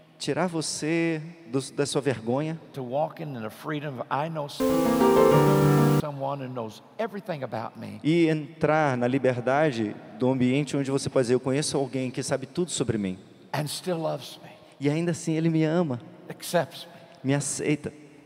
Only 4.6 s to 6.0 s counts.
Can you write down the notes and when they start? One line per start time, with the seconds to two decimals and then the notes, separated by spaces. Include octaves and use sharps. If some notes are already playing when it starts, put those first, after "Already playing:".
Already playing: C4 A4 C5
4.70 E3
4.85 A#3
5.00 A#3 G4 A#4
5.16 E3 A4 C5
5.31 D3 G4 A#4
5.46 G3
5.62 D3
5.78 A#3